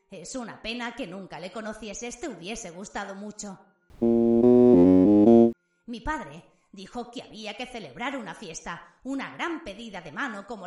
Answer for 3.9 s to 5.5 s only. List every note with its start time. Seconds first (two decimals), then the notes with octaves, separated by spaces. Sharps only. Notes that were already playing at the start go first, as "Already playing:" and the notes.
4.02 A#2
4.43 B2
4.74 F2
4.85 F#2
5.05 G#2
5.26 A#2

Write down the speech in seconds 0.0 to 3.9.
Es una pena que nunca le conocieses, te hubiese gustado mucho.